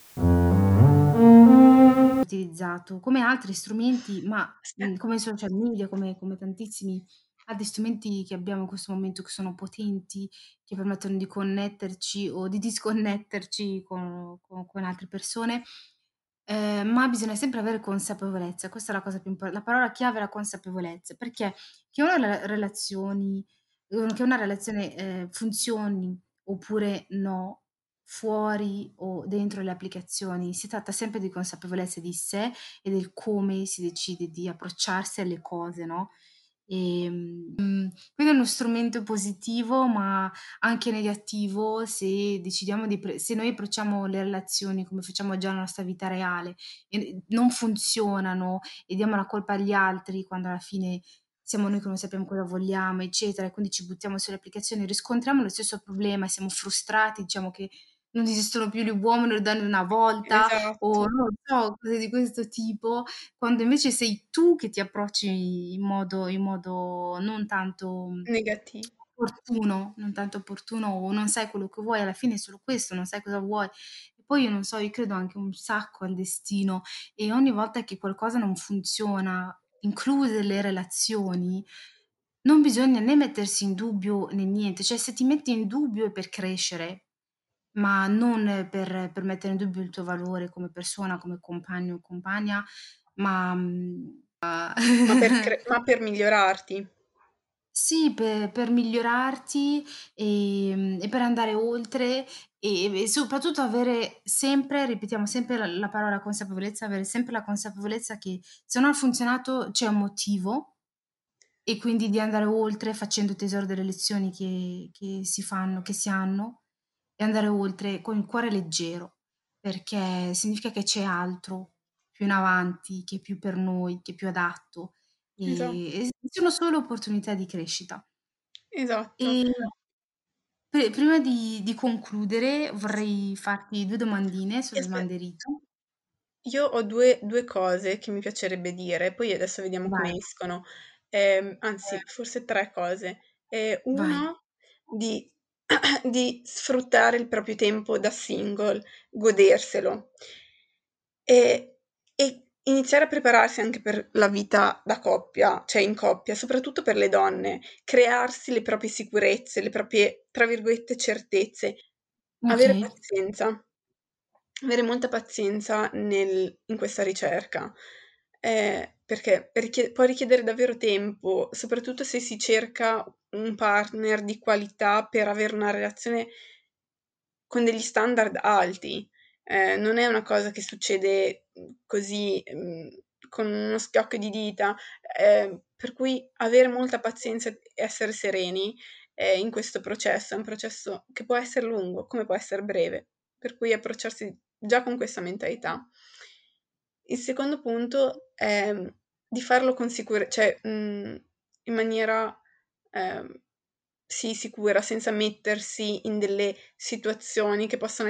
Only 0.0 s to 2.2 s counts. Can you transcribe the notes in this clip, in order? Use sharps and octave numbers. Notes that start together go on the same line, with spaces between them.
F2
G2
D3
A#3
C4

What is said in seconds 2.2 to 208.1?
utilizzato come altri strumenti, ma come i social media, come, come tantissimi altri strumenti che abbiamo in questo momento che sono potenti, che permettono di connetterci o di disconnetterci con, con- con altre persone, eh, ma bisogna sempre avere consapevolezza, questa è la cosa più importante, la parola chiave è la consapevolezza, perché che una rela- relazioni, che una relazione eh, funzioni oppure no, fuori o dentro le applicazioni. Si tratta sempre di consapevolezza di sé e del come si decide di approcciarsi alle cose, no? E, mm, quindi è uno strumento positivo, ma anche negativo se decidiamo di pre- se noi approcciamo le relazioni come facciamo già nella nostra vita reale e non funzionano e diamo la colpa agli altri quando alla fine siamo noi che non sappiamo cosa vogliamo, eccetera, e quindi ci buttiamo sulle applicazioni, riscontriamo lo stesso problema, siamo frustrati, diciamo che non esistono più gli uomini le donne una volta, Esatto. o non so, cose di questo tipo, quando invece sei tu che ti approcci in modo, in modo non tanto negativo. Opportuno, non tanto opportuno o non sai quello che vuoi, alla fine è solo questo, non sai cosa vuoi. E poi io non so, io credo anche un sacco al destino e ogni volta che qualcosa non funziona, incluse le relazioni, non bisogna né mettersi in dubbio né niente, cioè se ti metti in dubbio è per crescere, ma non per, per mettere in dubbio il tuo valore come persona, come compagno o compagna, ma... ma, per, cre- ma per migliorarti. Sì, per, per migliorarti e, e, per andare oltre e, e, soprattutto avere sempre, ripetiamo sempre la, la, parola consapevolezza, avere sempre la consapevolezza che se non ha funzionato c'è un motivo e quindi di andare oltre facendo tesoro delle lezioni che, che si fanno, che si hanno e andare oltre con il cuore leggero perché significa che c'è altro più in avanti, che è più per noi, che è più adatto Esatto. e sono solo opportunità di crescita. Esatto. E pr- prima di, di concludere vorrei farti due domandine sulle Aspetta. domande Rito. Io ho due, due cose che mi piacerebbe dire, poi adesso vediamo come Vai. escono. Ehm, anzi, forse tre cose. Eh, uno, di, di sfruttare il proprio tempo da single, goderselo. E iniziare a prepararsi anche per la vita da coppia, cioè in coppia, soprattutto per le donne, crearsi le proprie sicurezze, le proprie, tra virgolette, certezze, Ok. avere pazienza, avere molta pazienza nel- in questa ricerca, eh, perché richie- può richiedere davvero tempo, soprattutto se si cerca un partner di qualità per avere una relazione con degli standard alti. Eh, non è una cosa che succede così mh, con uno schiocco di dita, eh, per cui avere molta pazienza e essere sereni eh, in questo processo è un processo che può essere lungo come può essere breve, per cui approcciarsi già con questa mentalità. Il secondo punto è di farlo con sicurezza, cioè mh, in maniera eh, sì, sicura, senza mettersi in delle situazioni che possono